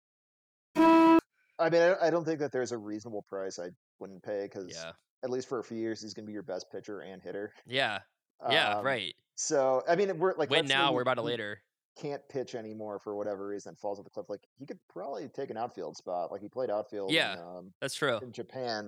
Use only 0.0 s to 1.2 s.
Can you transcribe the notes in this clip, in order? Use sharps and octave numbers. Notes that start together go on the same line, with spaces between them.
E4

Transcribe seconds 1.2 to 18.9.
I mean, I, I don't think that there's a reasonable price I wouldn't pay because yeah, at least for a few years he's going to be your best pitcher and hitter. yeah, yeah, Um, right. So I mean, we're like Win now, we're about it he later. Can't pitch anymore for whatever reason. Falls off the cliff. Like he could probably take an outfield spot. Like he played outfield. Yeah. In, um, That's true. in Japan.